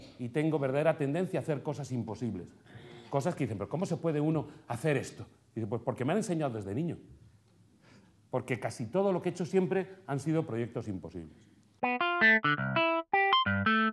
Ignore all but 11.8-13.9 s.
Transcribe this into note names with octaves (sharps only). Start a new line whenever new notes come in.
B3
F4
A3
D3
C2
E4
G4
C6
G2
A3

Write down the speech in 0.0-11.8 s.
y tengo verdadera tendencia a hacer cosas imposibles. Cosas que dicen, pero ¿cómo se puede uno hacer esto? dice, pues porque me han enseñado desde niño porque casi todo lo que he hecho siempre han sido proyectos imposibles.